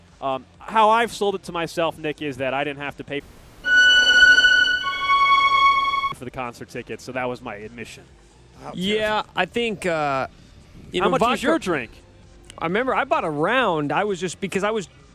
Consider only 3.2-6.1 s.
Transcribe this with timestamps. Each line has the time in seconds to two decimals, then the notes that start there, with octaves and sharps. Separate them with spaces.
3.70 F#6
4.87 C#6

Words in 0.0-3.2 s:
Um, how I've sold it to myself, Nick, is that I didn't have to pay